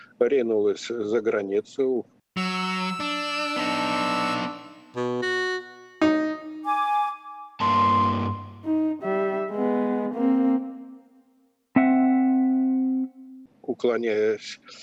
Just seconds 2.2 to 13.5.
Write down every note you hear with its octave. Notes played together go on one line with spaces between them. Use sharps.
F#3 E6
D4
B3 D4 D#4
B2
F#4
D#4
G#5 D6
G2 A#3 A5 C6
D#4
G3 E5
G#3 B3
A#3 C4
C4 E5 F#5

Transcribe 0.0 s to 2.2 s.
ринулось за границу,